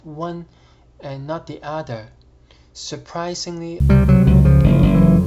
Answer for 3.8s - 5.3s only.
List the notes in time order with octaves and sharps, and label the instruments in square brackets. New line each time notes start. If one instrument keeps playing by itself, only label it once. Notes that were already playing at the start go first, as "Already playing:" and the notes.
Already playing: [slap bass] C#2
C3 G3
C3 F#3
C#2 F#3
C#3 F3
F#1
F3
F#1
E3
F2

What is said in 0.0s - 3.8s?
one and not the other, surprisingly,